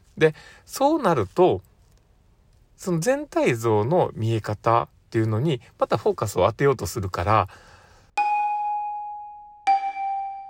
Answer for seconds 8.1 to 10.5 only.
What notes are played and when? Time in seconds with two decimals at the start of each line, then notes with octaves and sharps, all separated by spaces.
8.17 G#5
9.67 G5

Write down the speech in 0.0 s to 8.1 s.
で、そうなると、その全体像の見え方っていうのにまたフォーカスを当てようとするから、